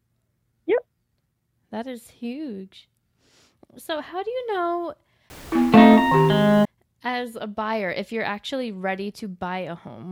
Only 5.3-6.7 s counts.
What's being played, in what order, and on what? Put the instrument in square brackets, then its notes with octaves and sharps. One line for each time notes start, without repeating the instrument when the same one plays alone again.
[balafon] B3 E4
[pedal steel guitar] A3 D#4 [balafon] C4 F4 F5
[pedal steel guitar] A#5
[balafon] D#3 G4
[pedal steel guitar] G#3